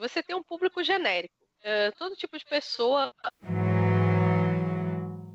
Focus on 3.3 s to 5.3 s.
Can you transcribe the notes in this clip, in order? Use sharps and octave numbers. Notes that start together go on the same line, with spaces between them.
G#2 E3 F#3